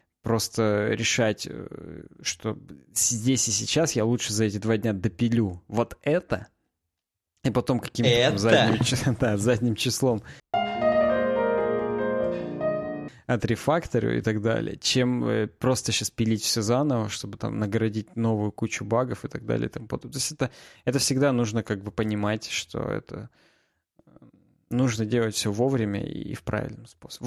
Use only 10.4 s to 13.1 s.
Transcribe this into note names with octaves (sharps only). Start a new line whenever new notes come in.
G#3 F5
A#2
D#5
A#2 D#5
D5
C5
G#3
G#3 A#4
A#2 G#4
A#2 G#4
G#3 C5
F3 D5
D3
G#3 D#5
D3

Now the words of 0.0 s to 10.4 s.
просто решать, э, что здесь и сейчас я лучше за эти два дня допилю вот это, и потом каким-то задним, да, задним числом